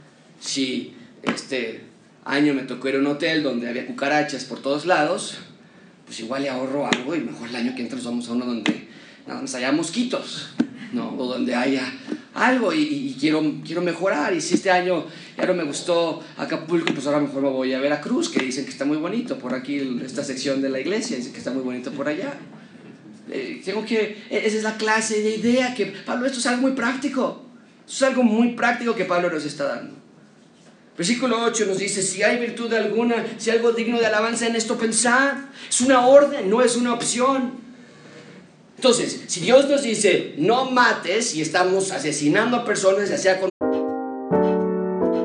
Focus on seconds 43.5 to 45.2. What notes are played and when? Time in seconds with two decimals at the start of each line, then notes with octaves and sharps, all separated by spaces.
43.61 C4 D#4 G4 A#4
44.31 F#3 A3 D4 F#4 A4
45.00 B3 E4 A4